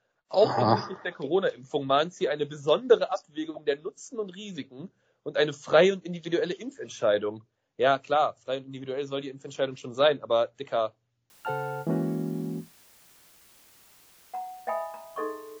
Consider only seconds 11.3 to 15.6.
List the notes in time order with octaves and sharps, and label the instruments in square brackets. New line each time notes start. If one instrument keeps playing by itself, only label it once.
[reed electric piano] C#3 A4 C5 F#5 A5 F6
E3 G#3 A#3 C#4 F#4
[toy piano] F#5 A#5
D#5 E5 G5 G#5 B5 D#6
A#5
D#4 G#4 A4 D#5 C6 C#6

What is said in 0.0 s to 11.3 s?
Auch hinsichtlich der Corona-Impfung mahnt sie eine besondere Abwägung der Nutzen und Risiken und eine freie und individuelle Impfentscheidung. Ja, klar, frei und individuell soll die Impfentscheidung schon sein, aber Dicker,